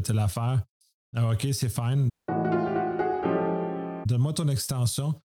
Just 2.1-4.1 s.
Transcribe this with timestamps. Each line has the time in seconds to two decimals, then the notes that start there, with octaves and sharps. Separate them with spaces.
2.28 A2 E3 G#3 F#4
2.45 F#4
2.52 F4
2.66 G4
2.76 F#4
2.99 F#4 G#4
3.23 F3 G#3 C#4 E4 G4 A4